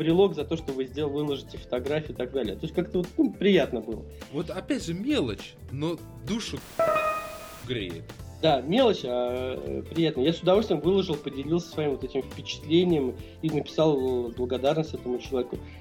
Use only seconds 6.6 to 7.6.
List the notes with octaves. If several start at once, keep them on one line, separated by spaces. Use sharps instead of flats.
E5
D#5
D#6